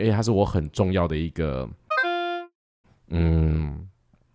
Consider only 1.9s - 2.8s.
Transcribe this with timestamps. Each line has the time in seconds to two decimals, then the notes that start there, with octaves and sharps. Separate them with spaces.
1.91 D#5
1.97 C5
2.03 F4